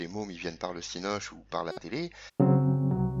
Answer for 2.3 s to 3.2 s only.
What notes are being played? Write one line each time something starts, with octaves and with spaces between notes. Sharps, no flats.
C#3 F#3 C4
C2 C3 F#3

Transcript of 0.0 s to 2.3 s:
les mômes ils viennent par le cinoche ou par la télé.